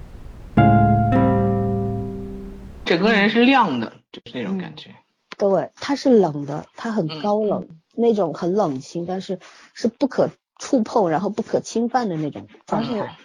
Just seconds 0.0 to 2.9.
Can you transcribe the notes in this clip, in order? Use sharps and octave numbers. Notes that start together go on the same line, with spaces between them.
C#2 A2 G#3 F5
G3 C4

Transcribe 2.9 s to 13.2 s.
整个人是亮的，就是那种感觉。对，他是冷的，他很嗯高冷，那种很冷清，但是是不可触碰，然后不可侵犯的那种而且状态。